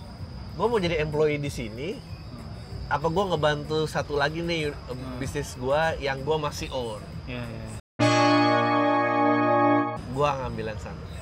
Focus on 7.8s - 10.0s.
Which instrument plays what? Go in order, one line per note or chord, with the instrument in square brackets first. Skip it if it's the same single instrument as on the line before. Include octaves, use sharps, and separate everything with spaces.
[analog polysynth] A#2 D4 D#5 G#5 C#6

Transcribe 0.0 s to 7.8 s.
gue mau jadi employee di sini apa gue ngebantu satu lagi nih Hmm. bisnis gue yang gue masih own Iya, iya.